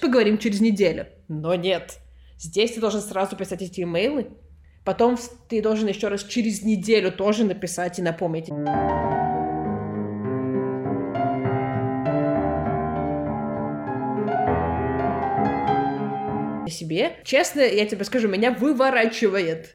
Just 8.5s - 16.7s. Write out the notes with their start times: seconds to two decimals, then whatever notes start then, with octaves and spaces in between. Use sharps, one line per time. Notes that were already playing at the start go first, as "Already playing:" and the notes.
Already playing: D3
8.66 G5
8.74 D#2
8.89 A#5
9.04 D#2
9.11 F#5
9.34 D#3
9.64 G#2
9.94 G#2
10.24 C3
10.54 G3
10.85 C#2
11.15 C3 F5
11.45 C2
11.75 C2
12.05 D3 E5
12.36 D#2
12.66 D#2
12.96 D3 D5
13.26 D2
13.56 D2
13.86 C3 G#5
14.17 G#3
14.27 F5
14.32 F#5
14.47 E2
14.77 C3
14.99 F5
15.07 G3
15.22 G5
15.37 C#2
15.45 G#5
15.67 C#3 G5
15.97 G#3
16.28 D2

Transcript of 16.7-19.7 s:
о себе. Честно, я тебе скажу, меня выворачивает,